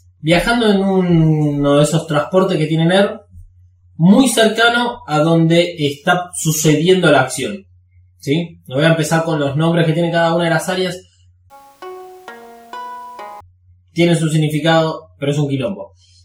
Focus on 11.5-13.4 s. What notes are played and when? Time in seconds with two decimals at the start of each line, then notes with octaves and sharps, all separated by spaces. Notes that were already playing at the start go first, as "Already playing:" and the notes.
Already playing: C#4
11.82 F#4
12.28 A#3
12.73 B4
13.19 G#3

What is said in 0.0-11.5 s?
viajando en uno de esos transportes que tiene NER, muy cercano a donde está sucediendo la acción. ¿Sí? No voy a empezar con los nombres que tiene cada una de las áreas.